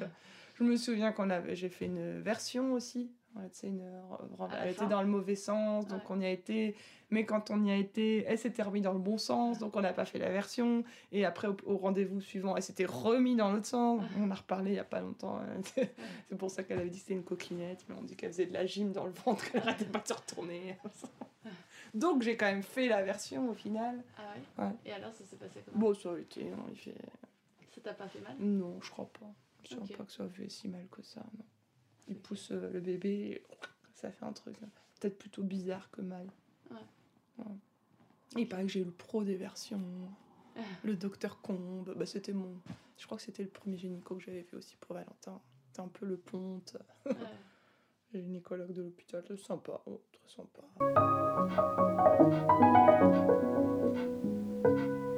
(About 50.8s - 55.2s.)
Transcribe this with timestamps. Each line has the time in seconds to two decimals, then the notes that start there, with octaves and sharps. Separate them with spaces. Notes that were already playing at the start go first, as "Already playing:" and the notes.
Already playing: C#3 C#5 C#6
50.96 C#3 D#5 D#6
51.37 F#3 C#5 C#6
51.58 D#5 D#6
51.78 F#3 C#5 C#6
51.98 F#5
52.06 D#5
52.12 C#5
52.19 D#3 D#4 D#5
52.49 B5
52.60 B3 G#5
52.75 F#5
52.88 D#5
53.01 F#3 C#4 C#5
53.29 B4
53.42 B3
53.56 C#4 C#5
53.83 B3 B4
54.24 G#3
54.65 C#3 B4